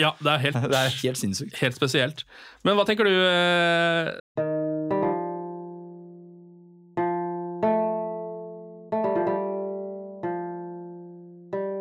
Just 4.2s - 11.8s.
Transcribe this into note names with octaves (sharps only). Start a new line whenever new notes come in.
D#3
G3
F3
F3
A3
A3
G3
F3
G3
F3
G3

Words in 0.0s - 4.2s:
Ja, det er helt, Det er helt sinnssykt. helt spesielt. Men hva tenker du eh,